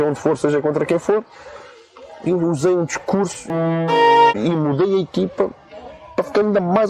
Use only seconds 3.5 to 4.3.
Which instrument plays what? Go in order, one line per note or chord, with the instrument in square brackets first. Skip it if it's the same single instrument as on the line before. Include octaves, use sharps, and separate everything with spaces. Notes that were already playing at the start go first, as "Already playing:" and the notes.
Already playing: [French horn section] E3
[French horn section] C#3 [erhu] A#4